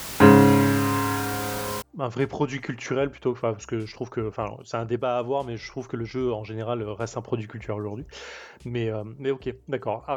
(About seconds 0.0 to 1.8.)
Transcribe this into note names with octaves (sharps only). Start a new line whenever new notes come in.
G#2 C#3